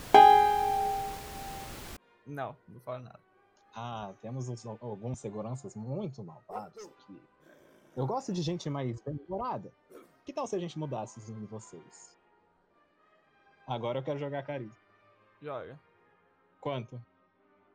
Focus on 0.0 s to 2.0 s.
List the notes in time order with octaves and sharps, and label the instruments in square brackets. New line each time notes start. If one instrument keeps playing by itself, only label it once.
[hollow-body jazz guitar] G#4 [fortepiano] G5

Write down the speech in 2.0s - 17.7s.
Não, não fala nada. Ah, temos uns, alguns seguranças muito malvados aqui. Eu gosto de gente mais bem-humorada. Que tal se a gente mudasse os de vocês? Agora eu quero jogar carisma. Joga. Quanto?